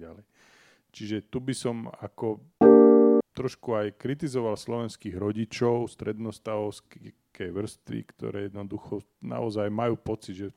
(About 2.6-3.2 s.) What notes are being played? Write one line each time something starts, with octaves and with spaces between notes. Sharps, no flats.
A#3 D4 G4 A#4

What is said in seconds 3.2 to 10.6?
trošku aj kritizoval slovenských rodičov, strednostavovských nízkej vrstvy, ktoré jednoducho naozaj majú pocit, že v,